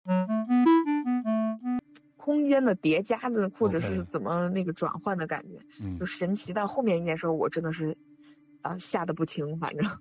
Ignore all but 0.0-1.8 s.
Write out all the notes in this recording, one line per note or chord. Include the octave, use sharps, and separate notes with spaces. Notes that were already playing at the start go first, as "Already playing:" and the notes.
F#3
A3
B3
E4
D4
B3
A3
B3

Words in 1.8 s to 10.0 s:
空间的叠加的，或者是怎么那个转换的感觉，就神奇。但后面一件事我真的是啊吓得不轻，反正。